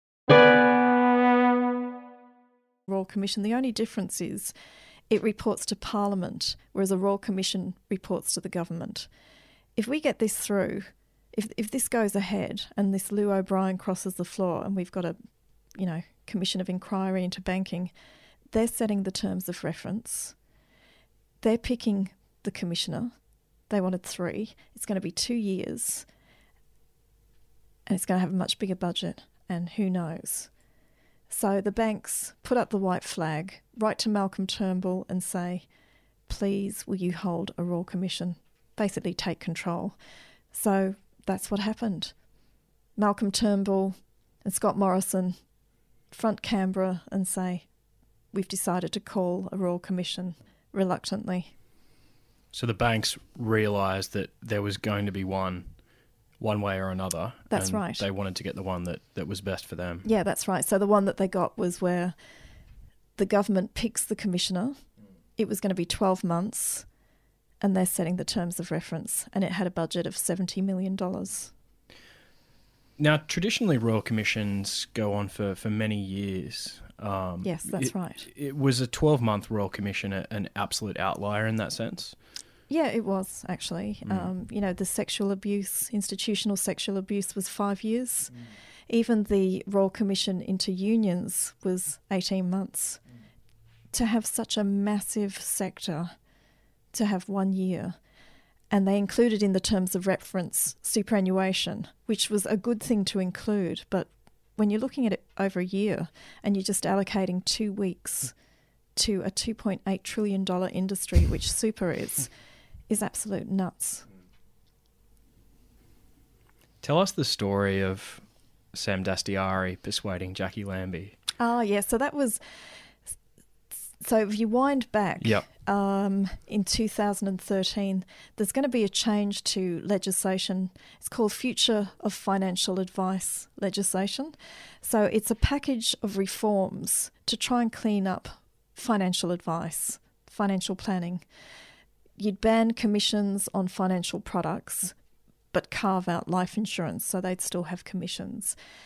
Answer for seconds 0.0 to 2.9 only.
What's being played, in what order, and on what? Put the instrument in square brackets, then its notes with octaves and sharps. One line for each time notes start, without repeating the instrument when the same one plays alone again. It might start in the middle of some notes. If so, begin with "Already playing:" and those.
[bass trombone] B3 [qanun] B4 D5 G#5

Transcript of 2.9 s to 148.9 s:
Royal Commission, the only difference is it reports to Parliament, whereas a Royal Commission reports to the government. If we get this through, if, if this goes ahead and this Llew O'Brien crosses the floor and we've got a, you know, commission of inquiry into banking, they're setting the terms of reference. They're picking the commissioner. They wanted three. It's going to be two years, and it's going to have a much bigger budget, and who knows. So the banks put up the white flag, write to Malcolm Turnbull and say, please, will you hold a Royal Commission? basically take control. So that's what happened. Malcolm Turnbull and Scott Morrison front Canberra and say, We've decided to call a Royal Commission reluctantly. So the banks realised that there was going to be one, one way or another. That's and right. They wanted to get the one that, that was best for them. Yeah, that's right. So the one that they got was where the government picks the commissioner. It was going to be 12 months, and they're setting the terms of reference, and it had a budget of $70 million. Now, traditionally, royal commissions go on for, for many years. Um, Yes, that's it- right. It was a 12 month royal commission a- an absolute outlier in that sense? Yeah, it was actually. Mm. Um, you know, the sexual abuse, institutional sexual abuse, was five years. Even the Royal Commission into Unions was 18 months. To have such a massive sector, to have one year. And they included in the terms of reference superannuation, which was a good thing to include. But when you're looking at it over a year and you're just allocating two weeks to a $2.8 trillion industry, which super is, is absolute nuts. Tell us the story of Sam Dastyari persuading Jacqui Lambie. Ah, yeah. So that was. So if you wind back, Yep. um, in 2013, there's going to be a change to legislation. It's called Future of Financial Advice legislation. So it's a package of reforms to try and clean up financial advice, financial planning. You'd ban commissions on financial products, but carve out life insurance so they'd still have commissions.